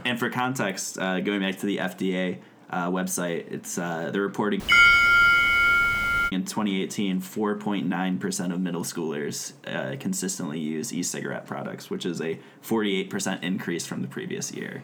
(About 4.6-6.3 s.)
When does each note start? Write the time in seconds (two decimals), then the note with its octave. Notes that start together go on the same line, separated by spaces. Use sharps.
4.69 F6 C7 C#7 F#7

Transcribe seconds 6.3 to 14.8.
in 2018 4.9 percent of middle schoolers uh, consistently use e-cigarette products, which is a 48 percent increase from the previous year.